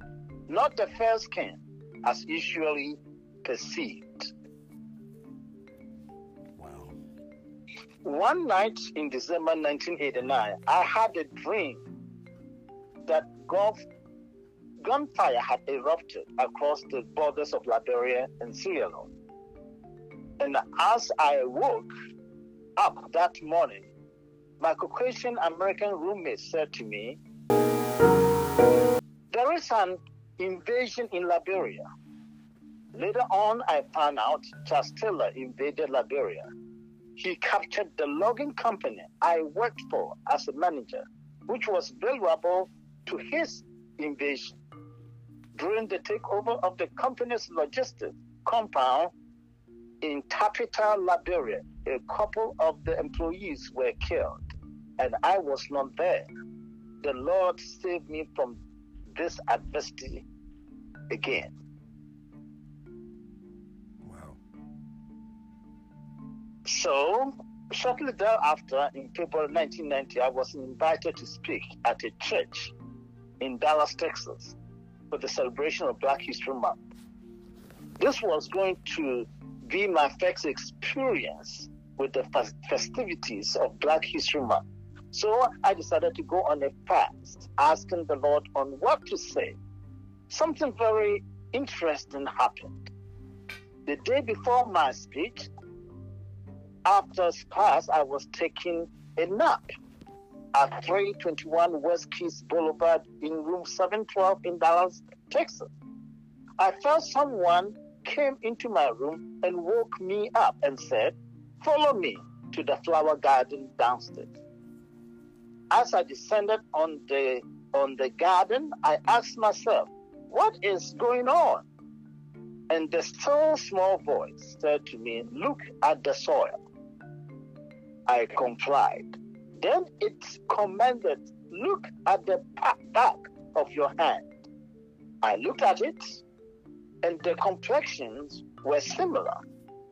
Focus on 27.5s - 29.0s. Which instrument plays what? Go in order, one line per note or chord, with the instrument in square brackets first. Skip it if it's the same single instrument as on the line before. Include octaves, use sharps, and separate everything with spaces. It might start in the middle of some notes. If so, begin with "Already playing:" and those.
Already playing: [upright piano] B2 A#3 D#4 [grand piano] G#4
[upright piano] E2 C#3 F#3 [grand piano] A#4
[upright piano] B2 A#3 D#4 F#4 A#4 [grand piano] B4